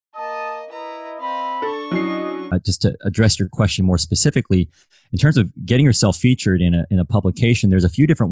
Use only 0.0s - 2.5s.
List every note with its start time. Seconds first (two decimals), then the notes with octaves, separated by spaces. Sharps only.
0.16 A#3 D#5 A5 D#6
0.71 E4 B4 D#5 A#5
1.20 C4 D#5 F5 B5
1.62 D4 A4 C#6
1.91 F#3 C#4 E4 D#5 C7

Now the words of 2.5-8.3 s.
Uh, just to address your question more specifically, in terms of getting yourself featured in a in a publication, there's a few different